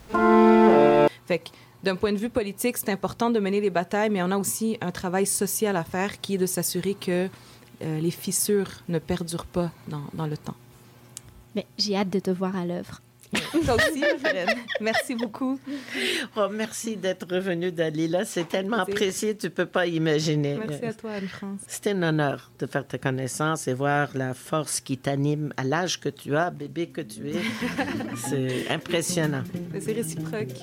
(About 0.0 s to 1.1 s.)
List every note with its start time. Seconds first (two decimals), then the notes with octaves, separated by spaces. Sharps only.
0.14 A3 F4
0.73 D3